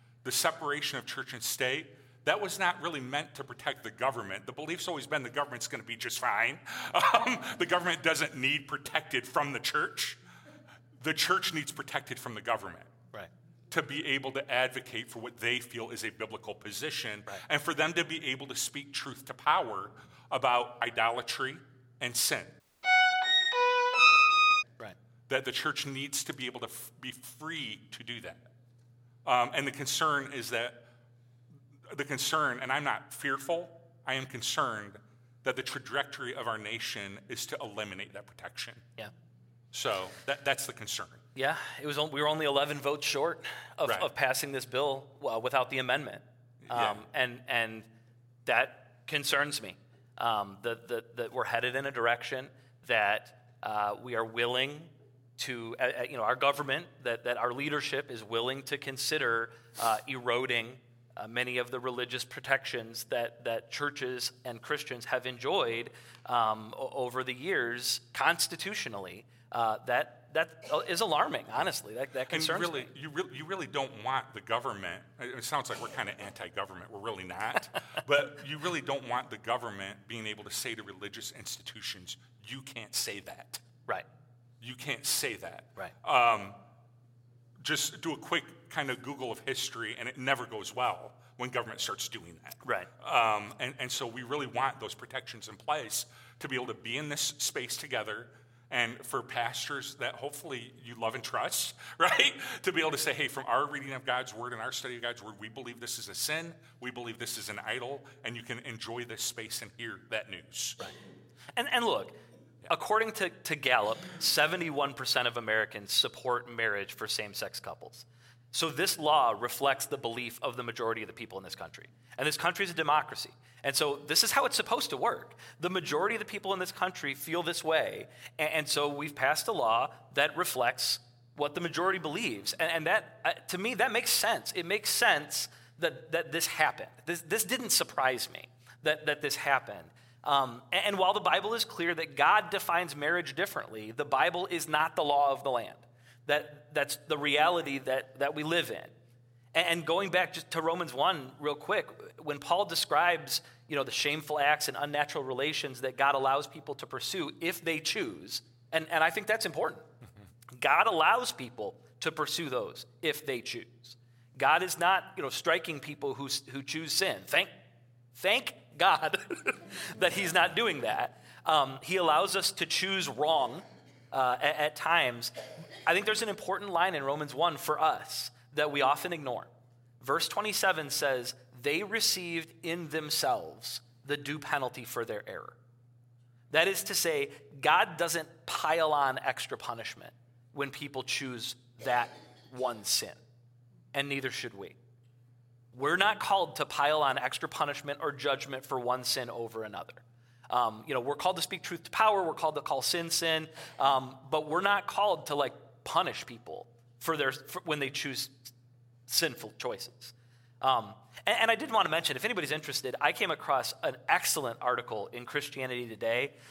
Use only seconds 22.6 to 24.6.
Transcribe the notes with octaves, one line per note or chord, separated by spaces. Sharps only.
F#5
A#6
B4
D#6 E6
D#6